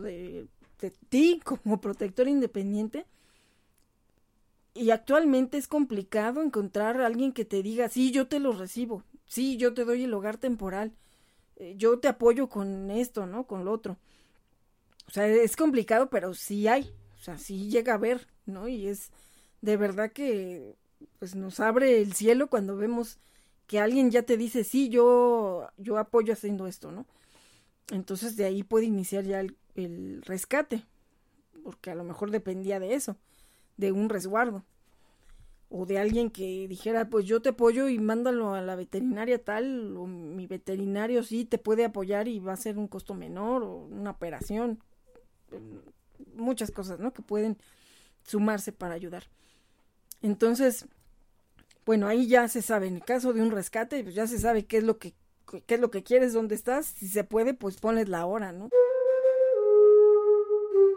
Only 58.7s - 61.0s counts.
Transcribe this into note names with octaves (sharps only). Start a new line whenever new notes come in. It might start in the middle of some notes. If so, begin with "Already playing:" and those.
B4
C5
C5
C5
C5
G#4
G4